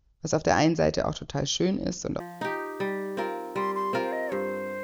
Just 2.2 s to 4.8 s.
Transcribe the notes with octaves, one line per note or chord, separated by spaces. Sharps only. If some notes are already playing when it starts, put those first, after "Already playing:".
Already playing: F3
D#4 G4
G3
C4 F4 A#4
G3 C6
C6
C4 F4 A#4
C5
D#5
G2 C5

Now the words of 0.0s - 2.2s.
Was auf der einen Seite auch total schön ist und